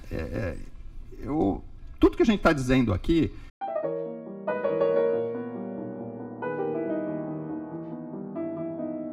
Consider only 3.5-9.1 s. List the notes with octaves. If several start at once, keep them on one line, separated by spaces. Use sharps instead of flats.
G5
E5
D#5
E3 A#4 C#5
A#3
G3
G#2 B4 D#5
A#4 C#5
E3
A#4 C#5
A#3 A#4 C#5
A#2
B3
G3
B1
A#2
B3
D#3 G#4 B4
D#2 G4 A#4
E4
G3 D#4
D#2
D#3
D#2
E3
B3
G3
G2 E4
E3 E4
B3 D#4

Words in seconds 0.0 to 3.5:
É, é, eu, tudo que a gente está dizendo aqui